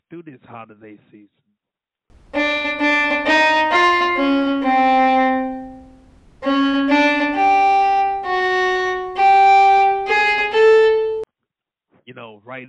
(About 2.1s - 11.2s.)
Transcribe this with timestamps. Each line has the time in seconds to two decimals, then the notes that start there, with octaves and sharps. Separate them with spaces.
2.35 D4
2.80 D4
3.26 D#4
3.71 F4
4.16 C#4
4.62 C4
6.44 C#4
6.89 D4
7.34 G4
8.25 F#4
9.16 G4
10.07 G#4
10.52 A4